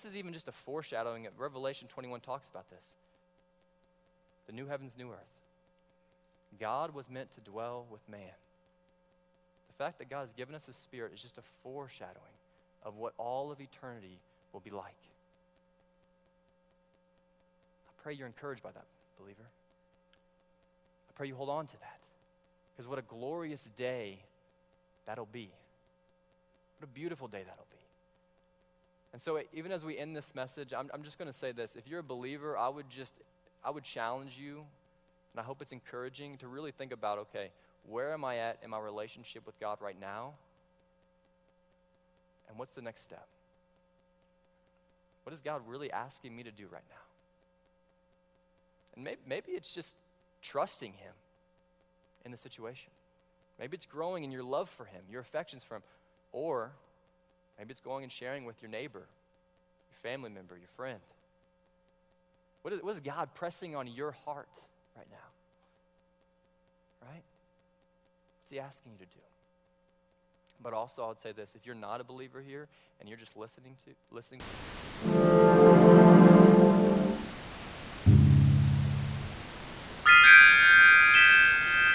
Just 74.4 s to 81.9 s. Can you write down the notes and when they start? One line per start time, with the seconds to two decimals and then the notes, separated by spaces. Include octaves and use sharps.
75.01 D3 E3 F3 G3 A3
78.06 F2 G#2 C#3
80.06 D#6 F6 A6 B6 C7 D#7
80.24 G6 G#6 B6 C#7 D7
81.14 B6 E7 G7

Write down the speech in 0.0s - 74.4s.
is even just a foreshadowing. Of, Revelation 21 talks about this. The new heavens, new earth. God was meant to dwell with man. The fact that God has given us his spirit is just a foreshadowing of what all of eternity will be like. I pray you're encouraged by that, believer pray you hold on to that. Because what a glorious day that'll be. What a beautiful day that'll be. And so, even as we end this message, I'm, I'm just going to say this. If you're a believer, I would just I would challenge you, and I hope it's encouraging to really think about okay, where am I at in my relationship with God right now? And what's the next step? What is God really asking me to do right now? And maybe, maybe it's just trusting Him in the situation. Maybe it's growing in your love for Him, your affections for Him. Or maybe it's going and sharing with your neighbor, your family member, your friend. What is, what is God pressing on your heart right now? Right? What's He asking you to do? But also, I would say this if you're not a believer here and you're just listening to, listening